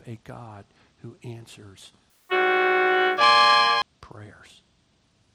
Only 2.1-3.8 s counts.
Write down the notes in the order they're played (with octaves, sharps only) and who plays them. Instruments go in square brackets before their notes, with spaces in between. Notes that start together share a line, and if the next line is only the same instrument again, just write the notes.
[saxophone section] G#2 G3 F#4
[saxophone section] A#3 D5 [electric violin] G#5 C6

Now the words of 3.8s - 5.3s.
prayers.